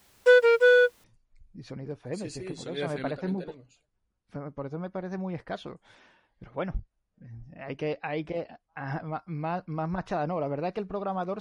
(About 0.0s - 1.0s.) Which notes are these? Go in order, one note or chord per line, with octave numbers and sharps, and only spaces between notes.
B4
A#4
B4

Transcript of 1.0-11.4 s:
Y sonido FM, Sí, es que por eso me parece muy, tenemos. por eso me parece muy escaso. Pero bueno, hay que, hay que, ah, más, más machada, no, la verdad es que el programador